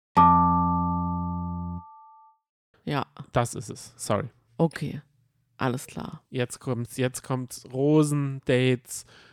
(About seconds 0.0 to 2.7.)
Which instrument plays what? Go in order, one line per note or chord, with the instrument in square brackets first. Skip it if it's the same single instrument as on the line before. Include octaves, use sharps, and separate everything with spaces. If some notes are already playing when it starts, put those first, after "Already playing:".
[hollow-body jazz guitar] F2 [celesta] A5 D6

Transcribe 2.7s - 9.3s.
Ja, Das ist es. Sorry. okay. Alles klar. Jetzt kommt's, jetzt kommt's Rosen, Dates,